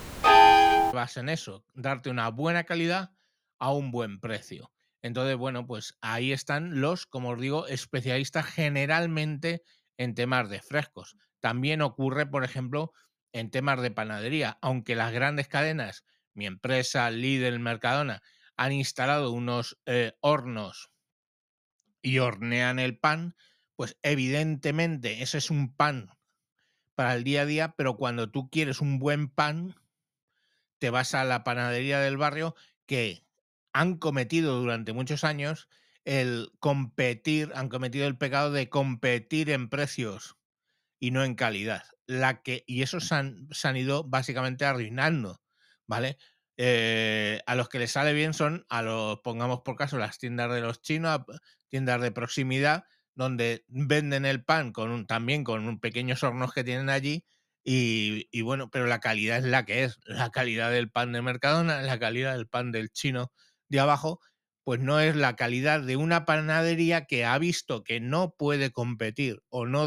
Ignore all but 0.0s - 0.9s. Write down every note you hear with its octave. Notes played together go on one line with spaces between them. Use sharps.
E4 G#4 G5 A5 D#6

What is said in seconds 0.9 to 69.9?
basa en eso, darte una buena calidad a un buen precio. Entonces, bueno, pues ahí están los, como os digo, especialistas generalmente en temas de frescos. También ocurre, por ejemplo, en temas de panadería, aunque las grandes cadenas, mi empresa, Lidl, Mercadona, han instalado unos eh, hornos y hornean el pan, pues evidentemente ese es un pan para el día a día, pero cuando tú quieres un buen pan, te vas a la panadería del barrio que han cometido durante muchos años el competir, han cometido el pecado de competir en precios y no en calidad. La que, y eso se han, se han ido básicamente arruinando, ¿vale? Eh, a los que les sale bien son a los, pongamos por caso, las tiendas de los chinos, tiendas de proximidad, donde venden el pan con un, también con un pequeños hornos que tienen allí. Y, bueno, pero la calidad es la que es. La calidad del pan de Mercadona, la calidad del pan del chino de abajo, pues no es la calidad de una panadería que ha visto que no puede competir o no